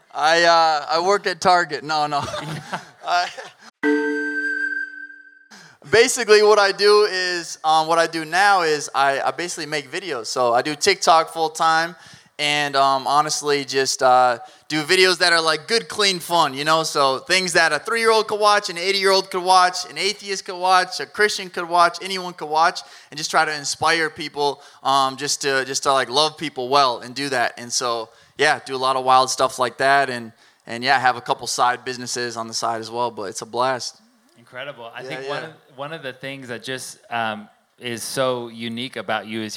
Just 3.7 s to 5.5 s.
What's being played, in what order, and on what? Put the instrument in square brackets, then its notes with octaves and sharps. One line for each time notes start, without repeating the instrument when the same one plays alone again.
[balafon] D4 A4 [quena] G6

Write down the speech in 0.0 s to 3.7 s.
I uh, I work at Target. No, no. I,